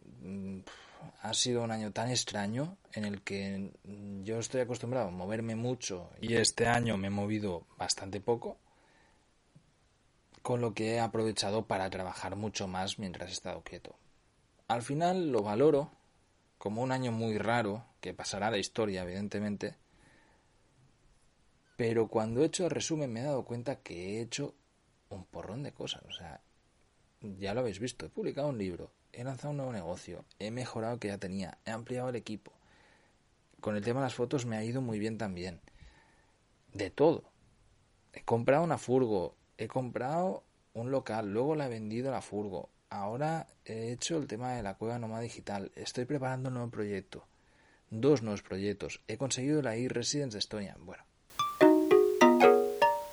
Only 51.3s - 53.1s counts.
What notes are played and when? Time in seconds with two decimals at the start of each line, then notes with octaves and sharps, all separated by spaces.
51.39 D6
51.61 D#4 E4 F#4 D#5
51.91 F#4 G#4
52.21 B3 F4 D#5 A#5 D#6 B6
52.40 G#4 A#4 C#5 F#5 G#5
52.82 D5 A#5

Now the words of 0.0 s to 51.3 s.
Mm, ha sido un año tan extraño en el que yo estoy acostumbrado a moverme mucho y este año me he movido bastante poco, con lo que he aprovechado para trabajar mucho más mientras he estado quieto. Al final lo valoro como un año muy raro, que pasará la historia, evidentemente, pero cuando he hecho el resumen me he dado cuenta que he hecho un porrón de cosas. O sea, ya lo habéis visto, he publicado un libro, he lanzado un nuevo negocio, he mejorado que ya tenía, he ampliado el equipo. Con el tema de las fotos me ha ido muy bien también. De todo. He comprado una furgo, he comprado un local, luego la he vendido la furgo, ahora he hecho el tema de la cueva nómada digital. Estoy preparando un nuevo proyecto. Dos nuevos proyectos. He conseguido la e-residence de Estonia. Bueno,